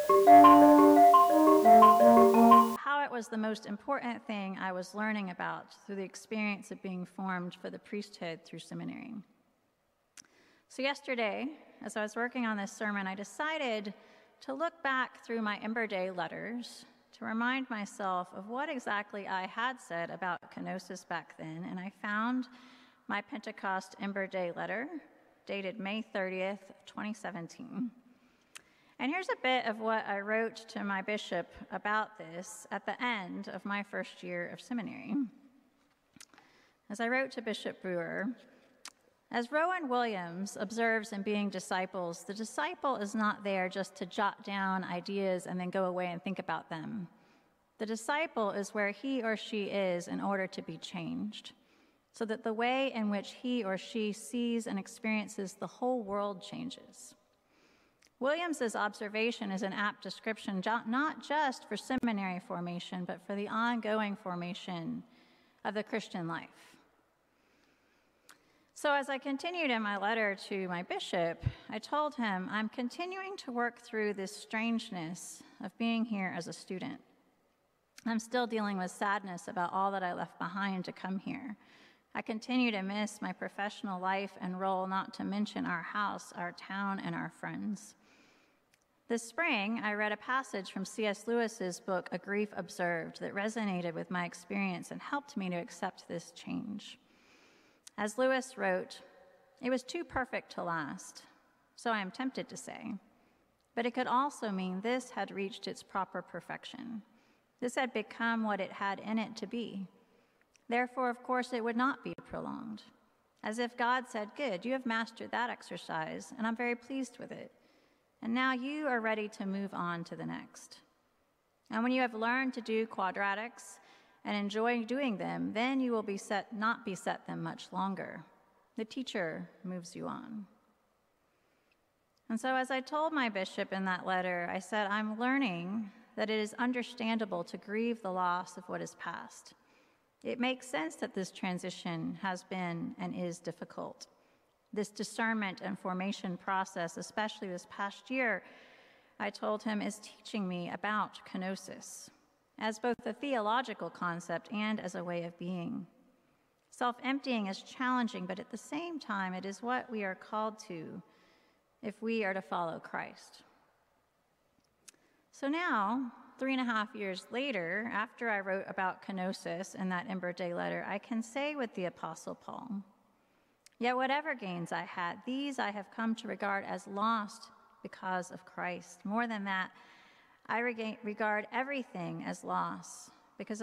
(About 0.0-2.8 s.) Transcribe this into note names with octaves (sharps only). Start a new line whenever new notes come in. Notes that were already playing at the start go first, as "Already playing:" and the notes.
Already playing: D5
G4
D4 F5
C6
D5
G4
F5
C6
D#4 D5
G4
A3 F5
C6
A#3 D5
G4
A#3 A5
C6